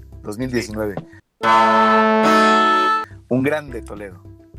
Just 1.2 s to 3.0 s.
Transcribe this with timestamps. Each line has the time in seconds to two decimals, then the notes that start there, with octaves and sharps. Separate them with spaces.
1.43 A2 A3 A4
2.23 F#3 D#4 A4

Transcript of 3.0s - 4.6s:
Un grande Toledo.